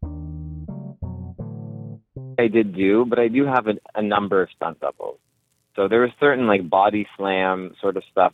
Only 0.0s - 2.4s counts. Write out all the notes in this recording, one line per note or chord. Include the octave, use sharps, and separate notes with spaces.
D#2 D#3 F#3 D4
C#3 F#3 G3 A3
F2 B2 F#3
A2 D3 E3 F#3
C3